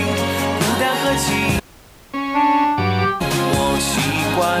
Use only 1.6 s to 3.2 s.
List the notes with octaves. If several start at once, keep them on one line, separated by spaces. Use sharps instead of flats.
C#4
D4
G2 F#3 D6
G4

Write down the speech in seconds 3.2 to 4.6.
寞习惯